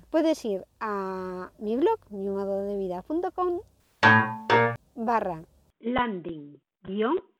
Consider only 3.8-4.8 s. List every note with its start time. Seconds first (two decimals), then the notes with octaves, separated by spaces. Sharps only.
4.03 A2
4.50 A#2